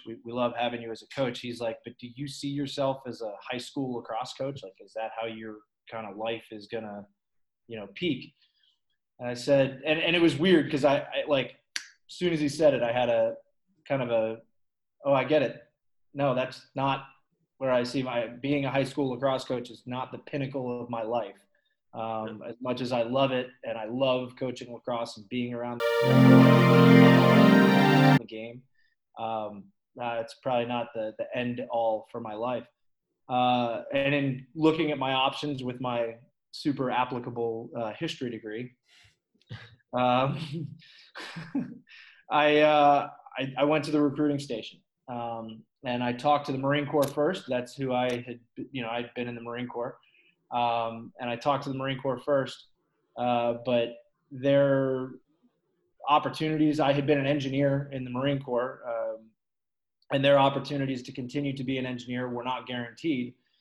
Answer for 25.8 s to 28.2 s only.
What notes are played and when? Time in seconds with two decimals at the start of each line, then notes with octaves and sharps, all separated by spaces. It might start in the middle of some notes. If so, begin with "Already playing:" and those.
Already playing: A#4 D5
26.00 C3 F3 A3 C4
26.34 C5 D#5
26.68 D5 F5
27.01 D5 F5
27.35 D3 G3 C4 G5 A#5
27.69 F5 A5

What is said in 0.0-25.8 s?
We, we love having you as a coach. He's like, But do you see yourself as a high school lacrosse coach? Like, is that how your kind of life is going to, you know, peak? And I said, and, and it was weird because I, I, like, soon as he said it, I had a kind of a, oh, I get it. No, that's not where I see my being a high school lacrosse coach is not the pinnacle of my life. Um, as much as I love it and I love coaching lacrosse and being around